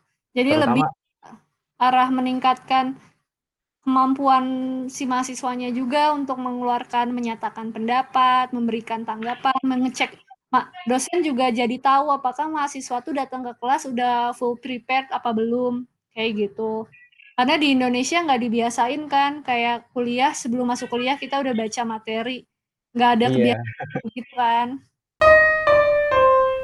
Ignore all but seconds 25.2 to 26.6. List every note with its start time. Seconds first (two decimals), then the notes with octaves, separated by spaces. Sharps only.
25.21 D#5
25.67 D5
26.11 C5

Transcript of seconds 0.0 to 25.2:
jadi Terutama, lebih arah meningkatkan kemampuan si mahasiswanya juga untuk mengeluarkan, menyatakan pendapat, memberikan tanggapan, mengecek. Dosen juga jadi tahu apakah mahasiswa tuh datang ke kelas udah full prepared apa belum, kayak gitu. Karena di Indonesia nggak dibiasain kan, kayak kuliah sebelum masuk kuliah kita udah baca materi, nggak ada yeah. kebiasaan gitu kan.